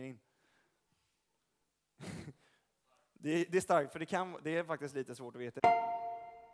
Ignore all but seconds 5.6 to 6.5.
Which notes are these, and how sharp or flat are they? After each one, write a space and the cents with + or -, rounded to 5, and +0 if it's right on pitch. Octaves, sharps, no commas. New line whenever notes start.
A#4 -35 F5 -5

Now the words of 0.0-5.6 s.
in. Det är, det är starkt, för det, kan, det är faktiskt lite svårt att veta